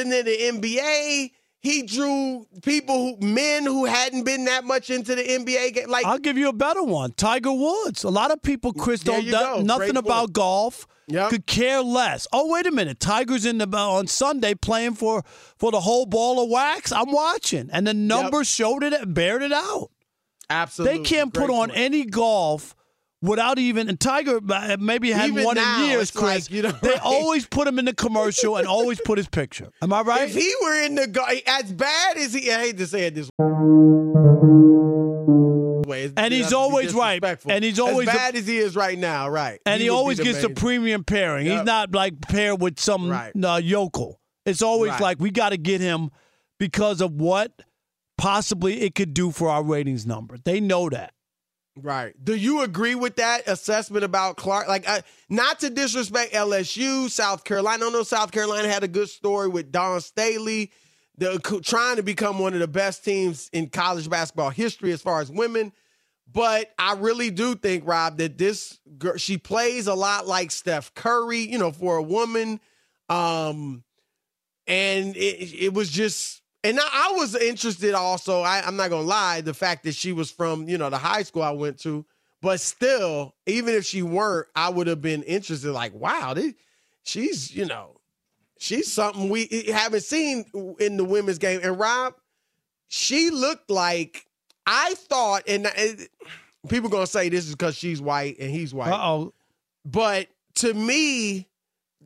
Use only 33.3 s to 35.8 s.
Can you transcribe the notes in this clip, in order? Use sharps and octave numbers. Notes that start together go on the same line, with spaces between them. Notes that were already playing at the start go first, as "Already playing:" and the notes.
D#3
D#3
D3
D#3
D3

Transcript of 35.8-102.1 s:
way, And he's not to be always right. And he's always as bad as he is right now, right? and he, be always gets the premium pairing. He's not like paired with some Right. uh, yokel. It's always Right. like we got to get him because of what possibly it could do for our ratings number. They know that. Right. Do you agree with that assessment about Clark? Like, not to disrespect LSU, South Carolina. I know South Carolina had a good story with Dawn Staley, the, trying to become one of the best teams in college basketball history as far as women. But I really do think, Rob, that this girl, she plays a lot like Steph Curry, you know, for a woman. Um, and it, it was just and I, I was interested also I, i'm not gonna lie the fact that she was from you know the high school i went to but still even if she weren't i would have been interested like wow this, she's you know she's something we haven't seen in the women's game and rob she looked like i thought and and people gonna say this is because she's white and he's white Uh oh. but to me,